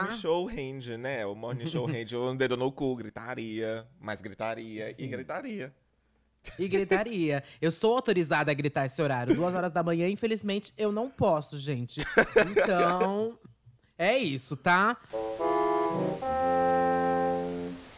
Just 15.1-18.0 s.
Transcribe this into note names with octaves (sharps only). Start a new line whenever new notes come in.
A2
E3 F4 G#4
C3 D#3 F#3
D#2 C4
F2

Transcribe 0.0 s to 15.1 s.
morning show rende, né? O morning show rende um dedo no cu, gritaria, mais gritaria Sim. e gritaria. E gritaria. Eu sou autorizada a gritar esse horário. Duas horas da manhã, infelizmente, eu não posso, gente. Então, é isso, tá?